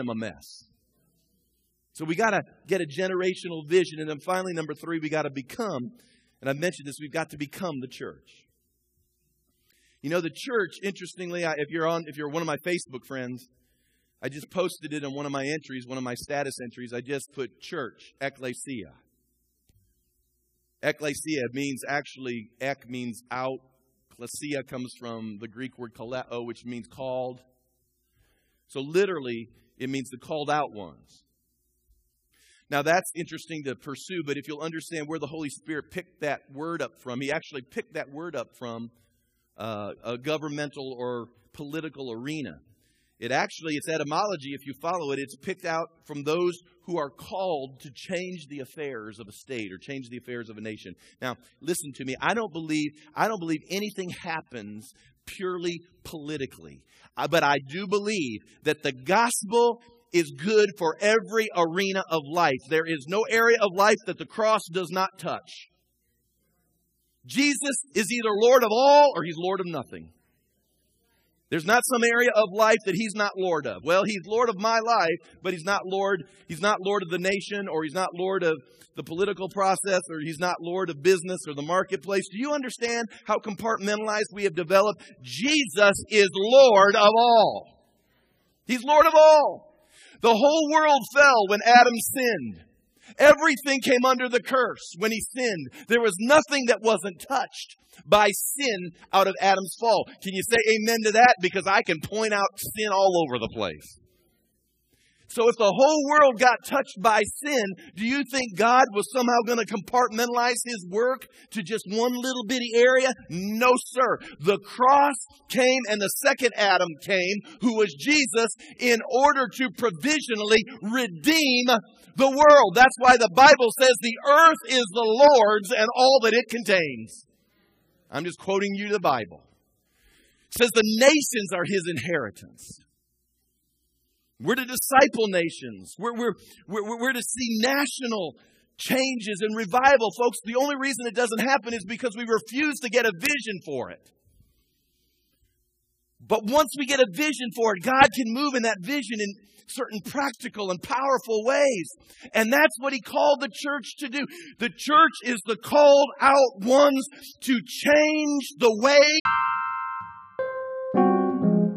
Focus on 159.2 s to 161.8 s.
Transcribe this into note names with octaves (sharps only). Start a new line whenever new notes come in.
A#5 C6 D6 E6 F6 G6
C5
G3 B3 C4 F4 F#4 G5
F3 G#3